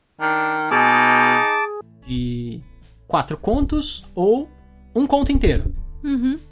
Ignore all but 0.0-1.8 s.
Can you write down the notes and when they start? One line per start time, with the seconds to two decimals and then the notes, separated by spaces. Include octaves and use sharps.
0.21 D#3 D4
0.71 B2 D#4 G#4 A5 D6